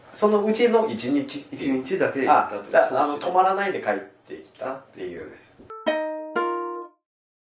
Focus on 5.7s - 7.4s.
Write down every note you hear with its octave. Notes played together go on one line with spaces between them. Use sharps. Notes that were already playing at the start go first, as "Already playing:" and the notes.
Already playing: A4
D#4 D#5
F4 A#4